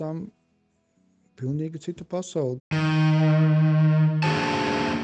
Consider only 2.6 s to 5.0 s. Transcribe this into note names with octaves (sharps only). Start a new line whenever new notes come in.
D#3
A#3 D4 F#4 G#4 C5 A5